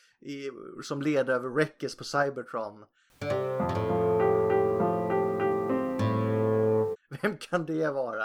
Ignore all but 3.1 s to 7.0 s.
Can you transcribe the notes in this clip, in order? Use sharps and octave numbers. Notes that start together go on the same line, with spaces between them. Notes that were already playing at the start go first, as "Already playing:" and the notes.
D3
C3 G4
F2
C3
A2
F3
G4
G4
F3
G4
G4
C4
A2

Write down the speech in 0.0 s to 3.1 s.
i, som leder över Wreckers på Cybertron.